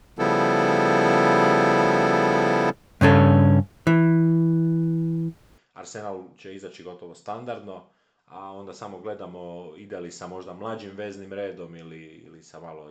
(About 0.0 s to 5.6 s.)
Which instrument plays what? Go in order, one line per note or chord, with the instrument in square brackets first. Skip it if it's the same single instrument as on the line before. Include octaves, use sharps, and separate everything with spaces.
[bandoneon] C#3 F3 G3 B3 E4 A4
[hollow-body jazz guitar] G2 C#3 C#4 A4
E3